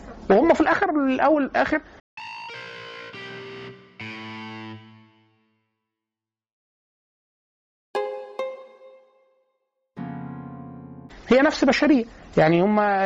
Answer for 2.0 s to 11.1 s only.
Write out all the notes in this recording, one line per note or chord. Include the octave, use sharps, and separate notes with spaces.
A5 A#5
A#4 C5
B1 G4
A2
G#4 C5
C5
F2 C#3 F3 A#3 B3 C#4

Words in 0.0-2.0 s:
وهم في الآخر الأول الآخر